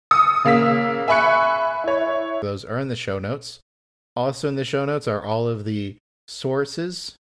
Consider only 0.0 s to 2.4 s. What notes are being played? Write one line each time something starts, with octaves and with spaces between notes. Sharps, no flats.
D#6 C#7
C#3 A#3 F5 E6 B6
E5 G#5 B5 C#6 F#6 C#7
E4 C#5